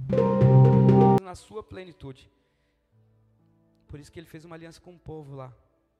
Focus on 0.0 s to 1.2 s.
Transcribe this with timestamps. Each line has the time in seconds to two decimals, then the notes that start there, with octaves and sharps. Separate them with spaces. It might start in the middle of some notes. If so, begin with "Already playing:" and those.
Already playing: C3
0.10 G3 C5
0.18 A#4
0.41 C3 G4
0.65 A#4
0.73 G3
0.89 G4
1.01 A#4